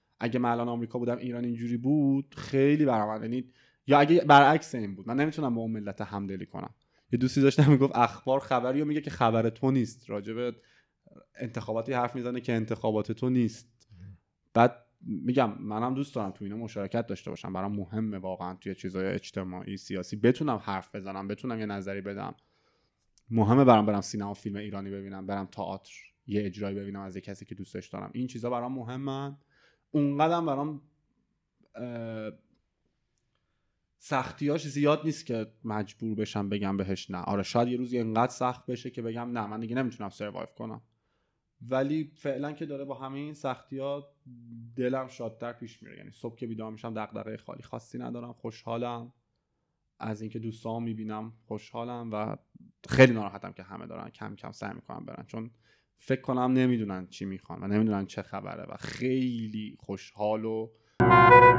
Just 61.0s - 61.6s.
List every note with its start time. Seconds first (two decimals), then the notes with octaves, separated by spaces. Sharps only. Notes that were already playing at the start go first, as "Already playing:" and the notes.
Already playing: C2 A#2 F#3
61.10 F4
61.30 B4
61.41 B4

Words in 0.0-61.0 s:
اگه من الان آمریکا بودم ایران اینجوری بود خیلی برام یعنی یا اگه برعکس این بود. من نمی‌تونم با اون ملت همدلی کنم. یه دوستی داشتم می‌گفت اخبار خبری و میگه که خبر تو نیست. راجب انتخاباتی حرف می‌زنه که انتخابات تو نیست. بعد میگم منم دوست دارم تو اینا مشارکت داشته باشم. برام مهمه واقعا توی چیزای اجتماعی سیاسی. بتونم حرف بزنم بتونم یه نظری بدم. مهمه برام برم سینما فیلم ایرانی ببینم برم تئاتر یه اجرایی ببینم از یه کسی که دوستش دارم. این چیزا برام مهمن. اونقدرم برام سختیاش زیاد نیست که مجبور بشم بگم بهش نه. آره شاید یه روزی انقدر سخت بشه که بگم نه من دیگه نمی‌تونم سروایو کنم. ولی فعلا که داره با همه این سختی ها دلم شادتر پیش میره. یعنی صبح که بیدار میشم دغدغه خالی خاصی ندارم خوشحالم. از اینکه دوستام می‌بینم خوشحالم و خیلی ناراحتم که همه دارن کم کم سعی می‌کنم برن. چون فکر کنم نمی‌دونن چی می‌خوان و نمی‌دونن چه خبره و خیلی خوشحال و